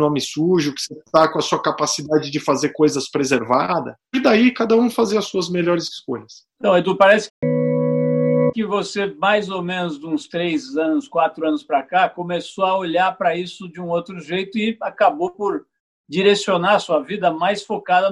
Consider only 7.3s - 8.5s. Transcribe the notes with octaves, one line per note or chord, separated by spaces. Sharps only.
D#3 B3 B4 C#5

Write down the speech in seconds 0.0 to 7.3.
nome sujo, que você está com a sua capacidade de fazer coisas preservada. E daí cada um fazer as suas melhores escolhas. Então, Edu, parece